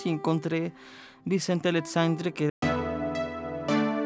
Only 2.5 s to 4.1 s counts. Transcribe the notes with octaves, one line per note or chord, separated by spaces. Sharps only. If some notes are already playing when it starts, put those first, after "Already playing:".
E2 D3 B3 E5
E5
D3 A3 D4 D5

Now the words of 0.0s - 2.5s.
y encontré Vicente Alexandre, que